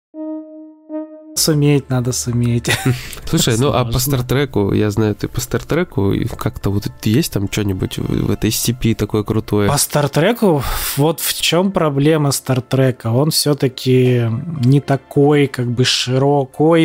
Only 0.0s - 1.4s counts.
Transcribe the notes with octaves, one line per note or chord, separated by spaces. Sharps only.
D#4
D#4